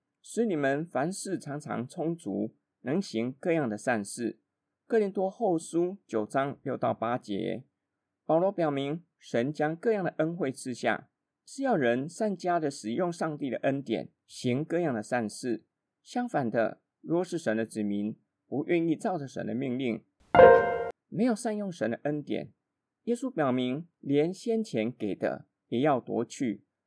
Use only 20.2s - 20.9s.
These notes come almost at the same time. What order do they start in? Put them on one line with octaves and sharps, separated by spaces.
F5 C5 A#4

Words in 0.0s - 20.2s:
使你们凡事常常充足，能行各样的善事。哥林多后书九章六到八节，保罗表明。神将各样的恩惠赐下，是要人善加的使用上帝的恩典，行各样的善事。相反的，若是神的子民不愿意照着神的命令，